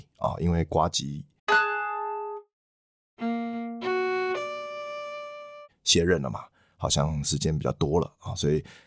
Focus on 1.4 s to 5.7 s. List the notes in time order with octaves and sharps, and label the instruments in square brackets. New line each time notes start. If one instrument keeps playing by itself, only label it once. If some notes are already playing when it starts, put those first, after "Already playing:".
[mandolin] G#4 A5 F#6
[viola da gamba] A#3
F#4
D5